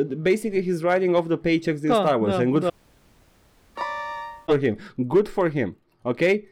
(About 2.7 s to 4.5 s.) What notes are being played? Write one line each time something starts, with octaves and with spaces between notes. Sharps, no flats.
C#5 D5 A#5 B5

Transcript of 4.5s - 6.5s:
for him. Good for him, ok?